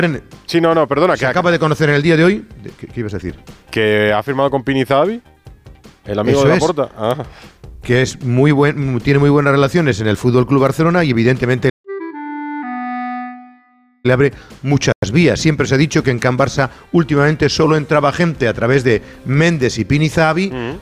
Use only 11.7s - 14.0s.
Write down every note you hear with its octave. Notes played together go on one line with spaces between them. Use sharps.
G4
E4
D4
B3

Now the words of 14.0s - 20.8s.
le abre muchas vías. Siempre se ha dicho que en Can Barça últimamente solo entraba gente a través de Méndez y Pinizabi, mm.